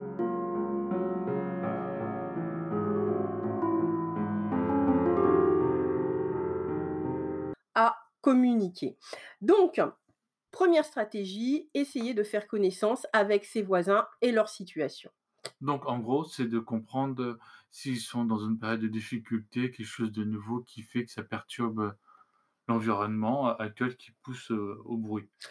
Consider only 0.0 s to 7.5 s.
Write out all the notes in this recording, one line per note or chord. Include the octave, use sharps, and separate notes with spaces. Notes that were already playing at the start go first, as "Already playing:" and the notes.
Already playing: C#2 C#3 F#3
A#3 F4
C#2
F#3
C#3
A1
A1
E3
G#2 G#4
G4
F#4
A1 F4
F#4
A1 F4
E4
E3
G#2
F2 C4
C#4
F2 C4
F4
G4
D#3 F#4
C3
F2
F2
D#3
C3